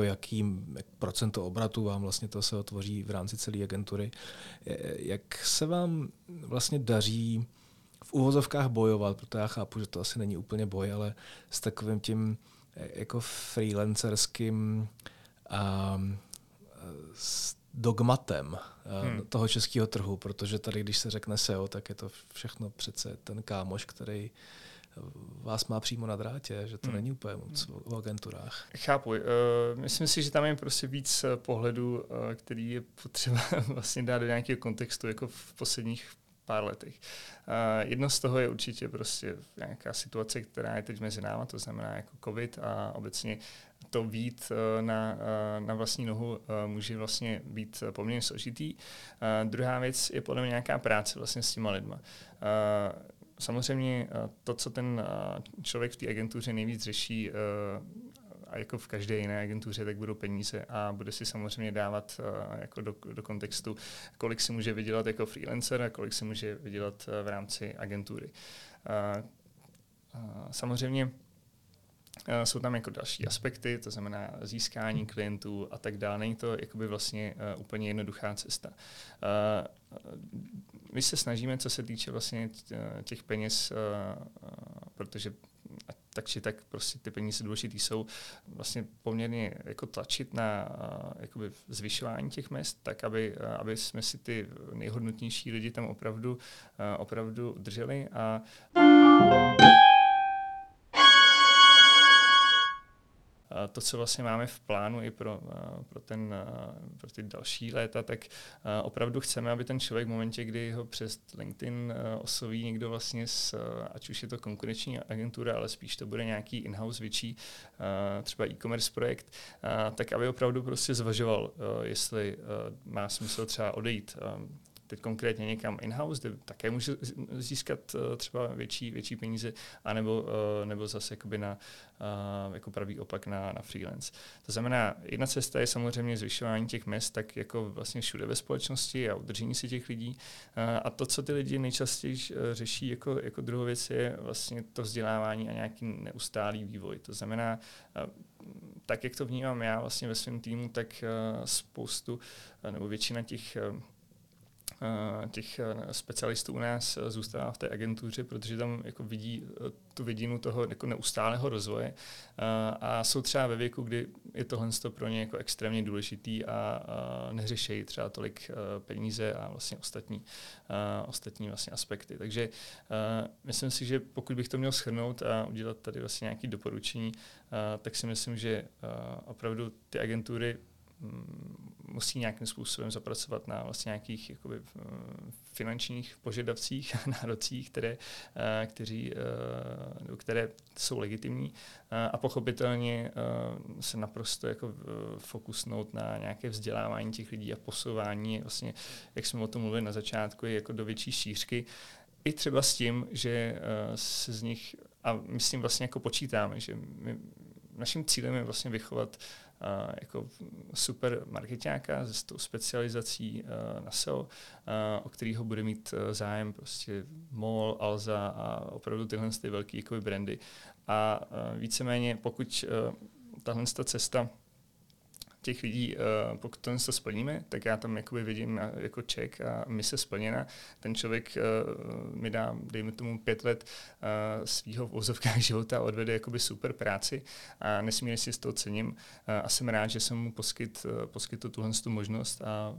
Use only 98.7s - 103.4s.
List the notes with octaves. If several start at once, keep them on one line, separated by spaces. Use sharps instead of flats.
D4 F4
G#5 D6
E2 B2 G3 F5
C5
G5 G#5
C#6 F#6 G#6